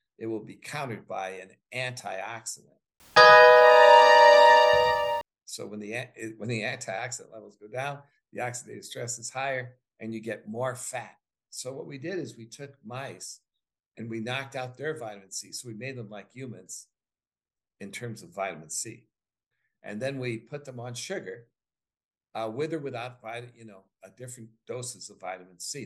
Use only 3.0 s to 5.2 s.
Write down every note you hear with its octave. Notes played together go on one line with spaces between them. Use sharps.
B4 D#5 G#5
D5 A#5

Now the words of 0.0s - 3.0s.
it will be countered by an antioxidant.